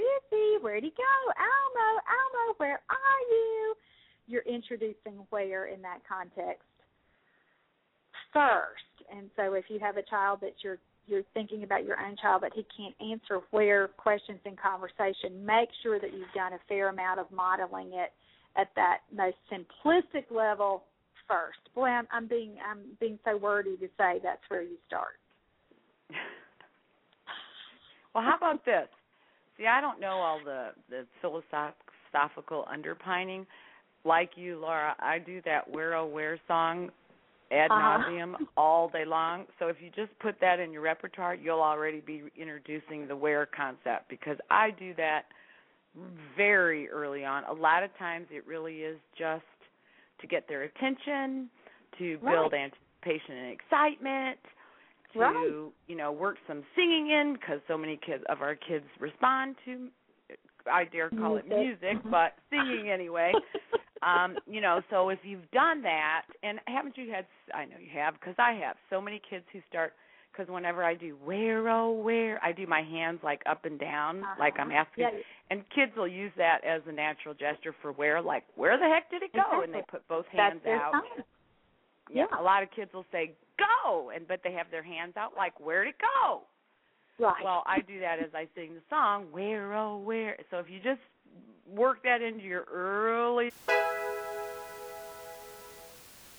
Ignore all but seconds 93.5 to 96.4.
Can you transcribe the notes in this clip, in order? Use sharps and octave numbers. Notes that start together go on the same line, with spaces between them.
G#4 B4 E5 G#5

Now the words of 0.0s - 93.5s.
is he? Where'd he go? Elmo Elmo where are you? You're introducing where in that context first. And so if you have a child that you're you're thinking about your own child but he can't answer where questions in conversation make sure that you've done a fair amount of modeling it at that most simplistic level first. Boy, I'm, I'm being I'm being so wordy to say that's where you start. well, how about this? See, I don't know all the the philosophical underpinning. Like you, Laura, I do that "Where Oh Where" song ad uh-huh. nauseum all day long. So if you just put that in your repertoire, you'll already be introducing the "where" concept because I do that very early on. A lot of times it really is just to get their attention, to build right. anticipation and excitement, to right. you know work some singing in because so many kids of our kids respond to I dare call music. it music, but singing anyway. um, you know, so if you've done that, and haven't you had? I know you have because I have so many kids who start because whenever I do where oh where, I do my hands like up and down, uh-huh. like I'm asking. Yeah. And kids will use that as a natural gesture for where, like where the heck did it go? Exactly. And they put both hands out. Yeah, Yeah. a lot of kids will say go, and but they have their hands out like where'd it go? Right. Well, I do that as I sing the song where oh where. So if you just work that into your early